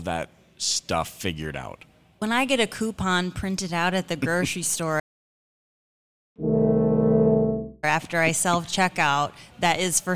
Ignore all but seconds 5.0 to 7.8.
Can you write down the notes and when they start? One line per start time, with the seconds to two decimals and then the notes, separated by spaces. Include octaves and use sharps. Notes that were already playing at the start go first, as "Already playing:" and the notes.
6.39 C2 D#3 A3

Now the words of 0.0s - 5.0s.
that stuff figured out. When I get a coupon printed out at the grocery store